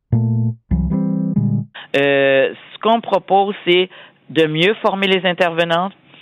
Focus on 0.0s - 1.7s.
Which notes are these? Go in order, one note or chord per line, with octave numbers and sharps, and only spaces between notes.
A#2 A3
C2 E3 F#3
E3 G3 A3 C4
A#2 D3 G3 G#3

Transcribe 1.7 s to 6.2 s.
ce qu'on propose, c'est de mieux former les intervenantes,